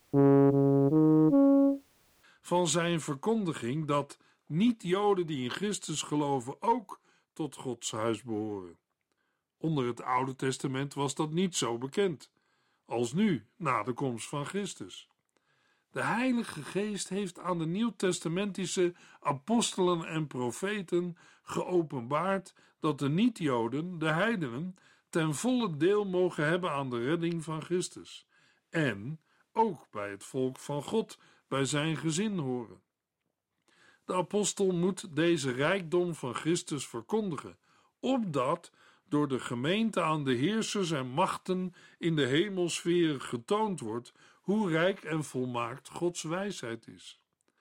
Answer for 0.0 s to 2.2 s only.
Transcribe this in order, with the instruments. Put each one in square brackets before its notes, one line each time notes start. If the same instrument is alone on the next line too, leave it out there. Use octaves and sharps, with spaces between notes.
[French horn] C#3
C#3
D#3
C#4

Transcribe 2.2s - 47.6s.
van zijn verkondiging dat niet-Joden die in Christus geloven ook tot Gods huis behoren. Onder het Oude Testament was dat niet zo bekend als nu, na de komst van Christus. De Heilige Geest heeft aan de Nieuwtestamentische apostelen en profeten geopenbaard dat de niet-Joden, de heidenen, ten volle deel mogen hebben aan de redding van Christus en ook bij het volk van God, bij zijn gezin horen. De apostel moet deze rijkdom van Christus verkondigen, opdat door de gemeente aan de heersers en machten in de hemelsferen getoond wordt hoe rijk en volmaakt Gods wijsheid is.